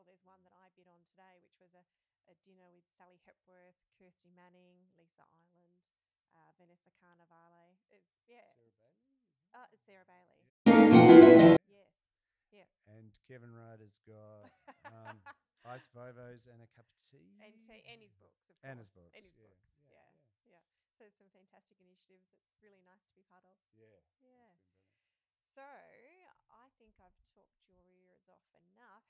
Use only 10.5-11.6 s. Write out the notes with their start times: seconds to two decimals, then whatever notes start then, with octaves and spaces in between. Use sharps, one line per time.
10.66 A#3 C#4 D#4 A4 A#4 F5
10.91 B2 F3 F4 F#5 G5
11.08 B3 E4 F4
11.21 B4 E5
11.39 D#2 F3 D#5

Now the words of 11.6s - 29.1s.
Yeah. Yes. And Kevin Ryder's got um, Ice Vovos and a cup of tea. and tea, and his books, of course. And his books. And his yeah, books. Yeah. Yeah. Yeah. Yeah. So there's some fantastic initiatives. It's really nice to be part of. yeah. Yeah. It's been brilliant. So I think I've talked your ears off enough.